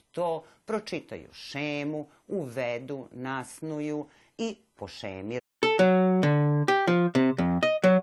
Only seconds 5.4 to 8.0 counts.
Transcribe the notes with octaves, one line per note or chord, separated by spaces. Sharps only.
A4
F#3
D3
G4
F3
C3
F2
D#5
F#3